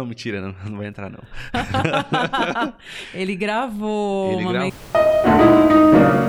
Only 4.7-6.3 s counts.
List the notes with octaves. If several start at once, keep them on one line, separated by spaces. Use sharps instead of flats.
D#5
D2 A#2 F#4
G#3 D#4 E4
D#4
C#3 F#3 A#3 D4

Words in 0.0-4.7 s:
Não, mentira, não, não vai entrar, não. Ele gravou Ele uma gravou.